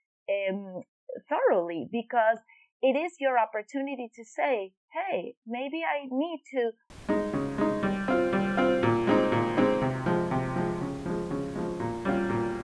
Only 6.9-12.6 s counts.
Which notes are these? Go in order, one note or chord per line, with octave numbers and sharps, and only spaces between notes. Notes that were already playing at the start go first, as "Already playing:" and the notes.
G#3 D#4
C#3
G#3 D#4
G3
C4 F4
G3
C4 F4
A#2
G#3 C4 D#4
A#2
G#3 C4 D#4
C3
F3 G#3
C3
F3 G#3
C#3
F3 G#3
C#3
F3 G#3
A#2
G3 C#4 F4
A#2